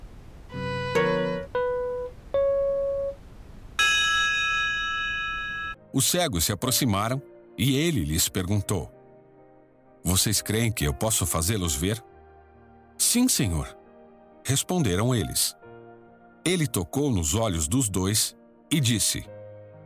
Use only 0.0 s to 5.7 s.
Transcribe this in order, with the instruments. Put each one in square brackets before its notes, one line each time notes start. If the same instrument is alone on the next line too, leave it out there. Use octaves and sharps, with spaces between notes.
[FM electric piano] F#2 C3 [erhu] B4
[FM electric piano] D3 F3 B3 [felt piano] A#4 [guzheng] C#5
[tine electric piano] B4
C#5
[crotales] E6 G#6 D#7 E7 F#7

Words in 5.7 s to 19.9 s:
os cegos se aproximaram e ele lhes perguntou: vocês creem que eu posso fazê-los ver? Sim, senhor. Responderam eles. Ele tocou nos olhos dos dois e disse: